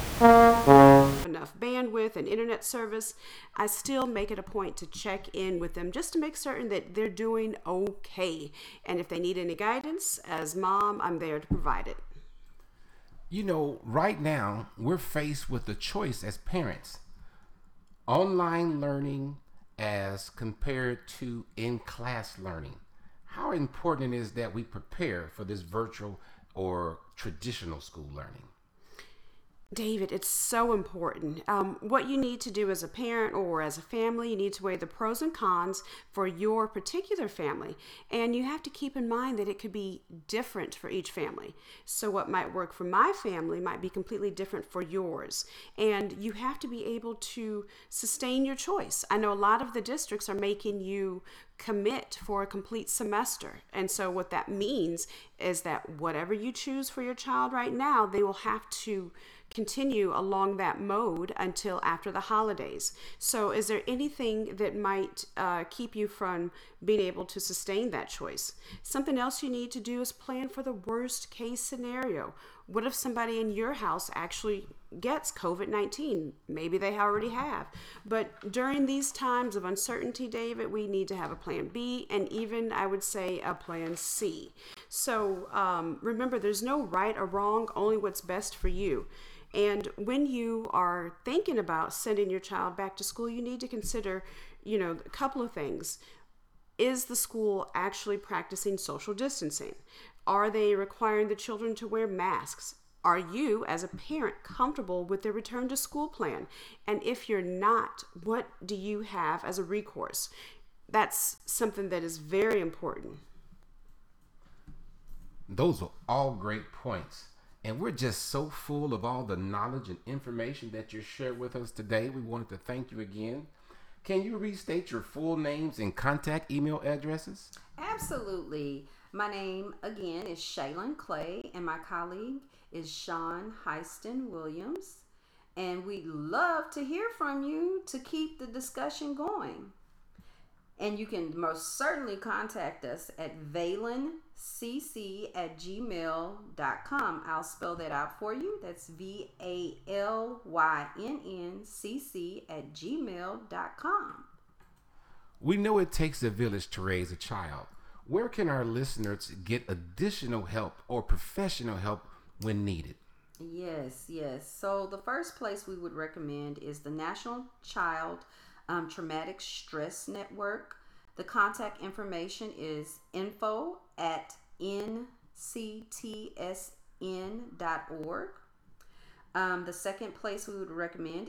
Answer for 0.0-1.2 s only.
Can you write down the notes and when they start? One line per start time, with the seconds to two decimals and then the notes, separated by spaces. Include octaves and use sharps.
0.21 A#3
0.67 C#3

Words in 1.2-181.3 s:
enough bandwidth and internet service i still make it a point to check in with them just to make certain that they're doing okay. And if they need any guidance as mom i'm there to provide it You know, right now, we're faced with the choice as parents online learning as compared to in class learning. How important is that we prepare for this virtual or traditional school learning? David, it's so important. Um, what you need to do as a parent or as a family, you need to weigh the pros and cons for your particular family. And you have to keep in mind that it could be different for each family. So, what might work for my family might be completely different for yours. And you have to be able to sustain your choice. I know a lot of the districts are making you commit for a complete semester. And so, what that means is that whatever you choose for your child right now, they will have to continue along that mode until after the holidays. So, is there anything that might uh, keep you from being able to sustain that choice? Something else you need to do is plan for the worst case scenario. What if somebody in your house actually gets COVID 19? Maybe they already have. But during these times of uncertainty, David, we need to have a plan B and even, I would say, a plan C. So um, remember, there's no right or wrong, only what's best for you. And when you are thinking about sending your child back to school, you need to consider, you know, a couple of things. Is the school actually practicing social distancing? Are they requiring the children to wear masks? Are you, as a parent, comfortable with their return to school plan? And if you're not, what do you have as a recourse? That's something that is very important. Those are all great points. And we're just so full of all the knowledge and information that you shared with us today. We wanted to thank you again. Can you restate your full names and contact email addresses? Absolutely. My name again is Shaylin Clay, and my colleague is Sean Heiston Williams. And we'd love to hear from you to keep the discussion going. And you can most certainly contact us at valynncc at gmail.com. I'll spell that out for you. That's V A L Y N N C C at gmail.com. We know it takes a village to raise a child. Where can our listeners get additional help or professional help when needed? Yes, yes. So the first place we would recommend is the National Child um, Traumatic Stress Network. The contact information is info at nctsn.org. Um, the second place we would recommend